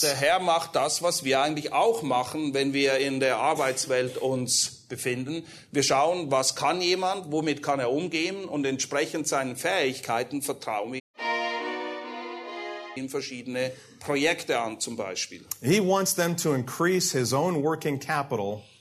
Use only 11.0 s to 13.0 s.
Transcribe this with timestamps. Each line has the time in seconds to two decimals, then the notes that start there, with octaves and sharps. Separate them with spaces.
11.18 A#3 F4 A#4 D#5
11.60 B3 D#4 F#4 D5
12.02 B3 F4 A#4
12.44 F4 G#4 D#5